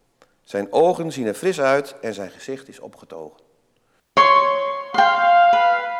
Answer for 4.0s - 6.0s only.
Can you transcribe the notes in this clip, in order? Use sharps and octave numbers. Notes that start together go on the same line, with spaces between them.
C#5 C6 C#6
F5 G5 C6
B4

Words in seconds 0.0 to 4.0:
Zijn ogen zien er fris uit en zijn gezicht is opgetogen.